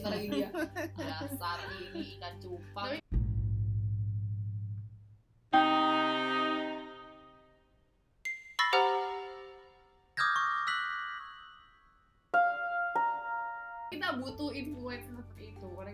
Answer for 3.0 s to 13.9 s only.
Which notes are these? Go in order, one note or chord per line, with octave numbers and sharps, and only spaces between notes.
A#1 G#2
C3 D#4 G5
C7
B5 C#6 E6 A6 A#6 C7
G4 C5 F#5 A#5 F6
D6 D#6 F6 G6 G#6 A#6
C#6
E6 F#6 B6 F#7
F5
A#5